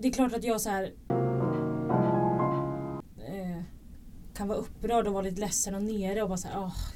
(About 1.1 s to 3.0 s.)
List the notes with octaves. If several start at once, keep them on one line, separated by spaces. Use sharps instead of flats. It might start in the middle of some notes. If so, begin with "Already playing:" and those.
Already playing: C#2 C3 F#3 A#3 F5
F#2 D#3 A#3
C2 A#2 F3 G#3 F#5
G#5
C#2 C#3 G#3 C6